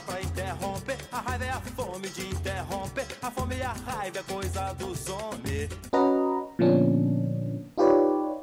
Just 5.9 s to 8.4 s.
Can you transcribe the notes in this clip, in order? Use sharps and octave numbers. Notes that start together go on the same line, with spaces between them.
C#4 F#4 B4 D#5 A#5
A#2 D3 F3 B3 C#4 D4
D#4 F4 G4 B4 C#5 D5